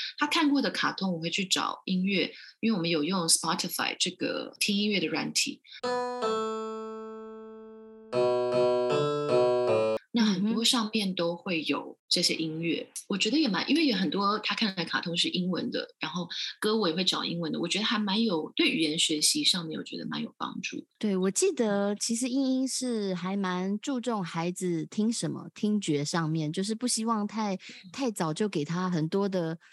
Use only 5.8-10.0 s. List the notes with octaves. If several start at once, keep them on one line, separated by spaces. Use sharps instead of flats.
B3
A3
B2
B2
D3
B2
A2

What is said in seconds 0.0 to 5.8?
他看过的卡通，我会去找音乐，因为我们有用 Spotify 这个听音乐的软体。